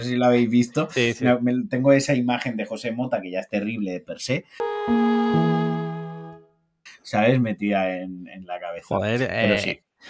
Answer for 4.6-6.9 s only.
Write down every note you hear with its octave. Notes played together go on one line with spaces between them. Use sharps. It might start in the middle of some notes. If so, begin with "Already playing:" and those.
Already playing: G#4 A#4
A#3
E3